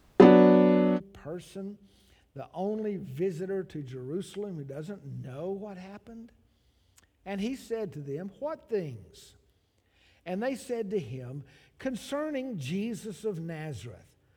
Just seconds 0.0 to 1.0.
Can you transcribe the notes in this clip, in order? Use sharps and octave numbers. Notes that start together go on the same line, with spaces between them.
F#3 B3 D4